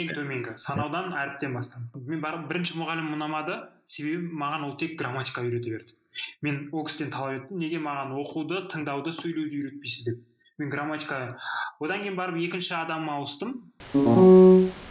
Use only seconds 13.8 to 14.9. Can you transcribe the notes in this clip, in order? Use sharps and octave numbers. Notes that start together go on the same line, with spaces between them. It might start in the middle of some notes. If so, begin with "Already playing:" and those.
C#3
A#2
F#3